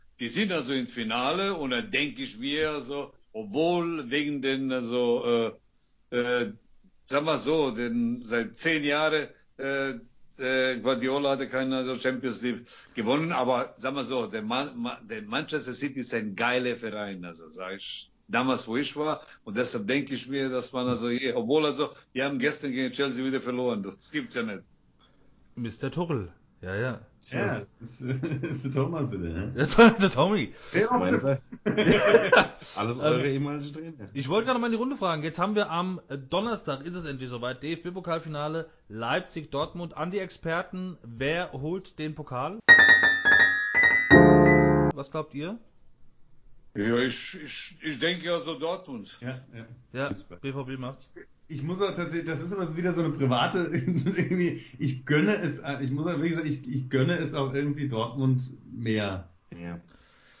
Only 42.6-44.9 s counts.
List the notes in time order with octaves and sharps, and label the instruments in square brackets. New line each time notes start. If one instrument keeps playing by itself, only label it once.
[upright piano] A#6
A6
A#6
A6
G#6
A6
A#6
B6
A#6
B6
D2 D3 F3 G#3 A#6
B6